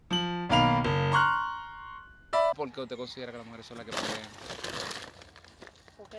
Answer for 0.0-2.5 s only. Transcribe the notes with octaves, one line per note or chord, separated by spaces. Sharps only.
F3 F#7
B1 D#3 A#3 F5 B5 F7
F#1
A#5 C6 C#6 F6 F#6
D5 E5 B5